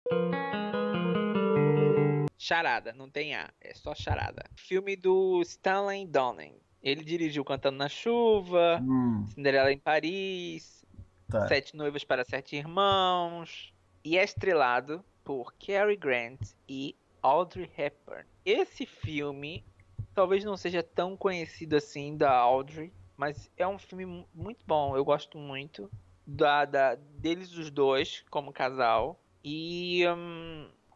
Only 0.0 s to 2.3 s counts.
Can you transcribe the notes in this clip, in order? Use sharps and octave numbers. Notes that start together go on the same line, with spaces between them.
B4
F3 A#4
C#4
G#3
G#3 B4
F3
A#4
G#3
G3 A4
A4
D3
A#4
G3 A4
G4
D3 G#4